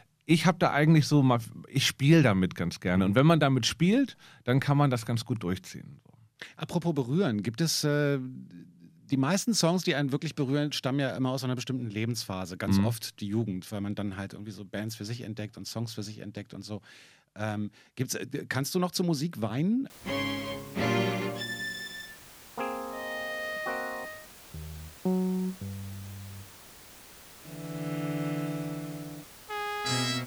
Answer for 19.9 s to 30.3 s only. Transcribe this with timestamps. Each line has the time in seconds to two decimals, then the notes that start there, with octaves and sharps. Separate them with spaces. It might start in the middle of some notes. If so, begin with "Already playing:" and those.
20.03 G#1 C#3 C#5 C6
20.75 A#2 F#3 G3 D4 F4
21.38 A6
22.57 A#3 C4 G#4
22.94 D#5
23.66 A#3 C4 F#4
24.54 D#2
25.05 F#3
25.61 G2
27.47 D3 E3
29.50 G#4
29.85 B2 A#3 C4 E5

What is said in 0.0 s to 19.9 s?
ich habe da eigentlich so mal, ich spiele damit ganz gerne. Und wenn man damit spielt, dann kann man das ganz gut durchziehen. Apropos berühren, gibt es äh, die meisten Songs, die einen wirklich berühren, stammen ja immer aus einer bestimmten Lebensphase. Ganz mhm. oft die Jugend, weil man dann halt irgendwie so Bands für sich entdeckt und Songs für sich entdeckt und so. Ähm, gibt's, äh, kannst du noch zur Musik weinen?